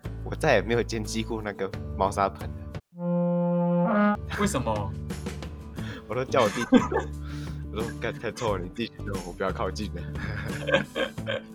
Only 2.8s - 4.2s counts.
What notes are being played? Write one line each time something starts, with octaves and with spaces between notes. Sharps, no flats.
F3
A#3
G#3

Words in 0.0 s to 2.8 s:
我再也没有煎鸡过那个猫砂盆了。